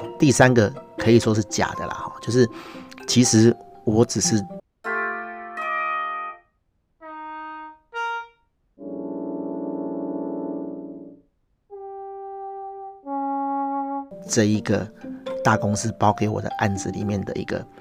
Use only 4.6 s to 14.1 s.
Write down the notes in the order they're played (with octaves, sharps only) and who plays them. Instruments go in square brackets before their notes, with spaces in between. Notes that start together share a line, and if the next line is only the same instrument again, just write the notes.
[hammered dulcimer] A3 F4 G4
D#5 D6
[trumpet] D#4
A#4
[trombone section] A#1 G3 C#4 D4 E4 A4
[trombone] G4
C#4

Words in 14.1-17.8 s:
这一个大公司包给我的案子里面的一个